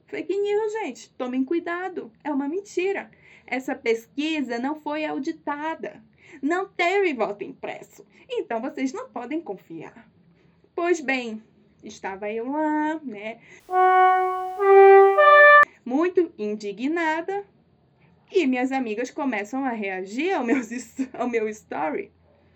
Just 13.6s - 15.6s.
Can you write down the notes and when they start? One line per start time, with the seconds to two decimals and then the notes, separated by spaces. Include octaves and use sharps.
13.71 F#4
14.60 G4
15.18 D5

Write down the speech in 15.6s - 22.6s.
Muito indignada. E minhas amigas começam a reagir ao meu, ao meu story